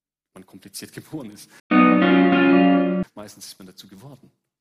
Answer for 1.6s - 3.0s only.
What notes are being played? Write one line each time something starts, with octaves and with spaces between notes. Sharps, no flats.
F#3 B3 D#4
F#3
C#4 F4
F#4
C#4 F4 F#4
F#3
F#3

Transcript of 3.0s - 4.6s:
Meistens ist man dazu geworden.